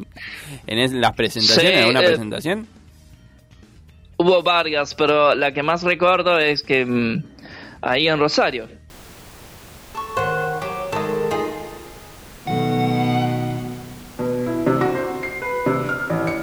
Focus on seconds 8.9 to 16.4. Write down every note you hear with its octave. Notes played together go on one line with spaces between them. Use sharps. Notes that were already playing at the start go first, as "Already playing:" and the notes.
A4 C#6
D#3 C5 F#5
F#3 G4
D#3 G#3 A4 D#5
D#4 F4 G#4
B2 D#3 F#3 A3 F#5
B2
E4
C3
F#4
C5
C7
B4
C3
F6
A1
C#7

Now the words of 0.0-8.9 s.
en es- las presentaciones? Sí, ¿En una eh, presentación? Hubo varias, pero la que más recuerdo es que mm, ahí en Rosario,